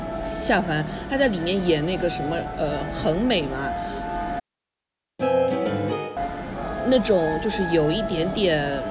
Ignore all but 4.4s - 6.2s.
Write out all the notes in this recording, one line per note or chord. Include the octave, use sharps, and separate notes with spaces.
F2 B2 C4 C5 E5 G#5
F#3 B3 C#4 E4 G4
D#2 G#2 D3 G3 B4 F5
F#4 G#4 A#4 D#5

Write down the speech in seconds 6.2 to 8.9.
那种就是有一点点。